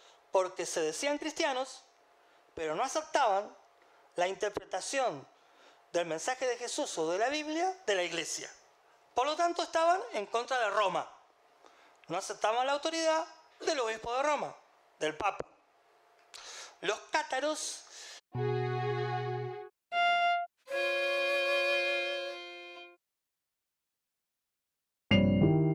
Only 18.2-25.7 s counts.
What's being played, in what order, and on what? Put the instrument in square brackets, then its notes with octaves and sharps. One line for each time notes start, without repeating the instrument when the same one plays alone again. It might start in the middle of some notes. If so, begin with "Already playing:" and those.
[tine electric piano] B2 [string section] F#4 G#4
[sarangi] F5
[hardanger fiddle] F4 C5 [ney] C#5
[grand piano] A#1 G2 C3 C#5 C7 F7
D#3 E4 G4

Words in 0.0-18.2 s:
porque se decían cristianos, pero no aceptaban la interpretación del mensaje de Jesús o de la Biblia de la iglesia. Por lo tanto, estaban en contra de Roma. No aceptaban la autoridad del obispo de Roma, del Papa. Los cátaros